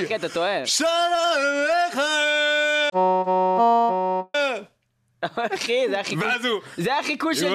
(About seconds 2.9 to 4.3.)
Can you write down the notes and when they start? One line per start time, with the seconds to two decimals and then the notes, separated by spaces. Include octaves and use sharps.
2.94 F#3
3.26 F#3
3.57 A#3
3.88 F#3